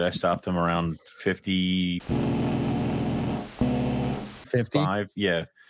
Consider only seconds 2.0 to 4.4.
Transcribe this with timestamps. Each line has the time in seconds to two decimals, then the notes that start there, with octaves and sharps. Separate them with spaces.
2.09 E1 A#2 C#3
3.61 C#2 B2 B3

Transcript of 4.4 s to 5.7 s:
55. Yeah,